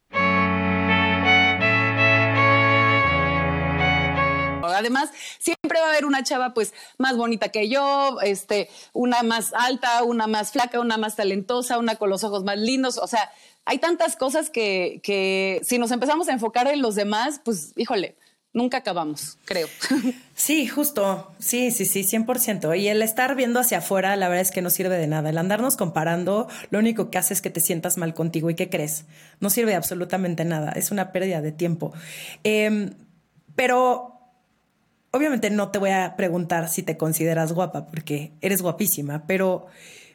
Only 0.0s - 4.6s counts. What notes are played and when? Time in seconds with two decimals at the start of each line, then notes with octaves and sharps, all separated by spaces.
0.14 F#2 F#3 A3 C#4 C#5
0.88 A4
1.24 F#5
1.60 A2 A3 C#4 E5
1.97 E5
2.34 C#5
3.06 E2 C#3 E3 C#4
3.79 F#5
4.16 C#5